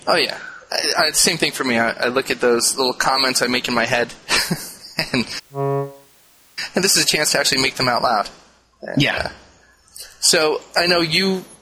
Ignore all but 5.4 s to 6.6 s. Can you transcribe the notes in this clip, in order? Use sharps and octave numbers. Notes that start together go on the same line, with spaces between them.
C#3